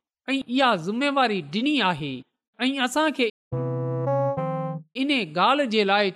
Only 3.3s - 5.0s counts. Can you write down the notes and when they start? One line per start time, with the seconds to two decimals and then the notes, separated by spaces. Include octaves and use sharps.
3.52 C3 E3 B3
4.06 C#4
4.37 D#3 F3 C4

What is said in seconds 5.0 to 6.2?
इन ॻाल्हि जे लाइ